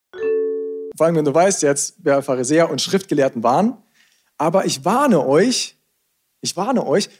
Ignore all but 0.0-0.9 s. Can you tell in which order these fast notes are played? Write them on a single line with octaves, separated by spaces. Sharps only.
F#4 A4 C#4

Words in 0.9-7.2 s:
vor allem wenn du weißt jetzt, wer Pharisäer und Schriftgelehrten waren. Aber ich warne euch, ich warne euch,